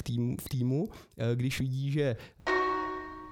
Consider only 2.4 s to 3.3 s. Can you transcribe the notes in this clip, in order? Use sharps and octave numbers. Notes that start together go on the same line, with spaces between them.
D#4 F#4 C#6